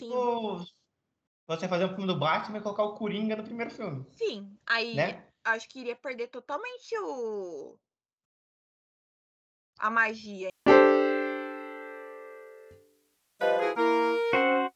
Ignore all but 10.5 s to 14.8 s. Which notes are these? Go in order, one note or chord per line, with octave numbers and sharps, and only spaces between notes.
D4 G4 A4 C5
F3 G3 B4 D#5
E4 F#4 G#4 B4
A#3 E4 A#4
C4 C#4 F#4 C5 F#5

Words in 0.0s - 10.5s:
tipo você fazer um filme do Batman e colocar o Coringa no primeiro filme, Sim. Aí né? acho que iria perder totalmente o. A magia.